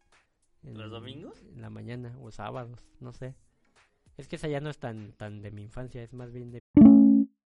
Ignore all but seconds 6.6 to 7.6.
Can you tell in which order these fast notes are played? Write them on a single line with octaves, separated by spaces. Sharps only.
D4 A3 C#4